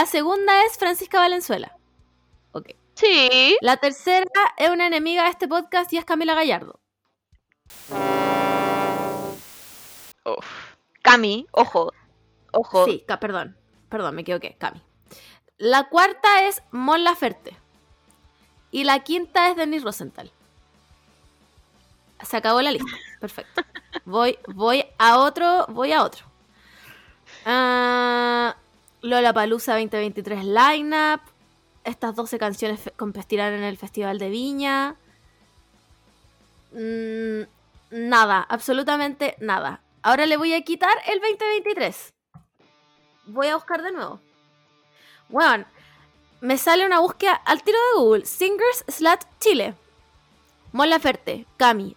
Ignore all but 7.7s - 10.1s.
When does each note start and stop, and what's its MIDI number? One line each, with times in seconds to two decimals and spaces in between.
7.91 9.33 33
7.91 9.33 43
7.91 9.33 49
7.91 9.33 55